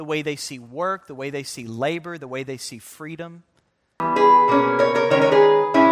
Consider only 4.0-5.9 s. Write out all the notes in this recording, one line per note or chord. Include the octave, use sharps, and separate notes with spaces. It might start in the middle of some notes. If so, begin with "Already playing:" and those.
Already playing: E3 G3 B3
G#4 B4
B2 A#3 C#4
A#4 C#5
A#4 C#5
D#3 G#3 C#4 A#4 C#5
A#4 C#5
G#4 B4
A#2 G#3 C#4 E4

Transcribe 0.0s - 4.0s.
way they see work, the way they see labor, the way they see freedom.